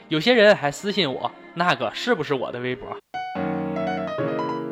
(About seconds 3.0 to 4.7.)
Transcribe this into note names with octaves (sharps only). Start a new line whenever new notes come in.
F#5
F#2 D#3 A#3 C#4
E5
F#5
E5
D#5
C#3 E3 A#3 C#5
D#5
B5
B5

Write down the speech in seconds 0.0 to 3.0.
有些人还私信我，那个是不是我的微博？